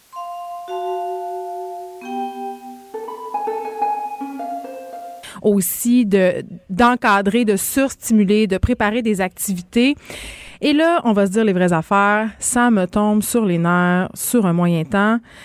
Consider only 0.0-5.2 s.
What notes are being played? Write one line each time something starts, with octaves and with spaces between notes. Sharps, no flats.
F5 C6
F#4 F5 A5
B3 G4 G5
A4
B5
G#5
A4
G#5
G#5
C#4
F5
C5
F5